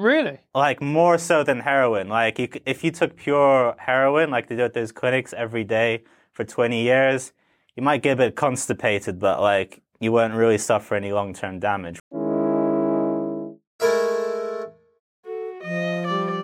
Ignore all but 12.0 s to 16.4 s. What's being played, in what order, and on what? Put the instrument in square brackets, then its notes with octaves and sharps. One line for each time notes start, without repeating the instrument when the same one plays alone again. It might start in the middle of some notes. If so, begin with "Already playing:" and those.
[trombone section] D#3 G#3 C#4 E4
[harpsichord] G#3 A3 E4 A#4 D#5 E5
[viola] F#4 [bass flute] A4
[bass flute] F3 [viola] D#5
[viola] G3 D5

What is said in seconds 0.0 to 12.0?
really? Like more so than heroin. Like you, if you took pure heroin like they do at those clinics every day for 20 years, you might get a bit constipated but like you won't really suffer any long-term damage.